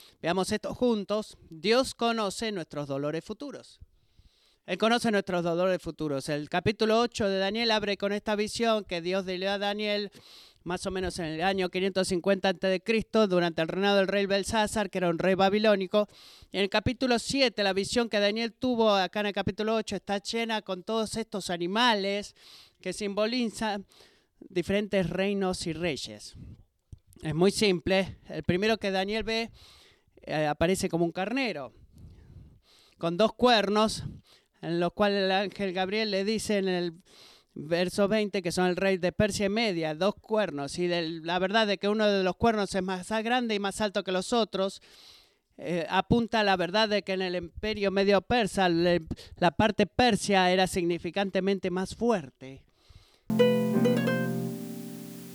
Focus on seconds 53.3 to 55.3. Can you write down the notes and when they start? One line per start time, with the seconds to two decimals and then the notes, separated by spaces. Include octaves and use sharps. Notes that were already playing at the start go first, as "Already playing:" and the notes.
Already playing: C3 F3 A3
53.39 B4
53.73 C3 F3 A#3 D4 G4
53.85 B4
53.97 C#5
54.07 C5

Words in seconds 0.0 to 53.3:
veamos esto juntos. Dios conoce nuestros dolores futuros. Él conoce nuestros dolores futuros. El capítulo 8 de Daniel abre con esta visión que Dios dio a Daniel más o menos en el año 550 a.C., durante el reinado del rey Belsázar, que era un rey babilónico. En el capítulo 7, la visión que Daniel tuvo acá en el capítulo 8 está llena con todos estos animales que simbolizan diferentes reinos y reyes. Es muy simple. El primero que Daniel ve eh, aparece como un carnero, con dos cuernos, en los cuales el ángel Gabriel le dice en el verso 20, que son el rey de Persia y Media, dos cuernos, y la verdad de que uno de los cuernos es más grande y más alto que los otros, eh, apunta a la verdad de que en el imperio medio persa la parte persia era significantemente más fuerte.